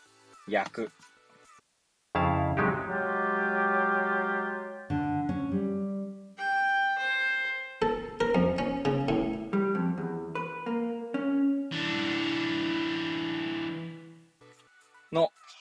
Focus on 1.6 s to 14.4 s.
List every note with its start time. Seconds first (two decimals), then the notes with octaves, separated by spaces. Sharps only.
2.15 F2 C#3 E4 F5 A5
2.57 C3 F#3 G#3 D#4 G4
2.89 F#3 G#3 F4 G4
4.90 D3
5.29 C#4
5.52 G3
6.38 G5
6.98 C5
7.82 A4
8.21 A#4
8.35 F2
8.58 C#4
8.85 C#3
9.09 A2
9.53 G3
9.75 F2
9.97 E2
10.35 B4
10.66 A#3
11.14 C#4
11.72 E3 D4